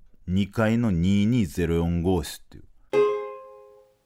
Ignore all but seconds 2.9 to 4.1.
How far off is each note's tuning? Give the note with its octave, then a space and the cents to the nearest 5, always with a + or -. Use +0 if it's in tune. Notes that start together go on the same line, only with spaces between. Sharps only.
G#4 +0 C5 +10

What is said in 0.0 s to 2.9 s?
2階の2204号室っていう、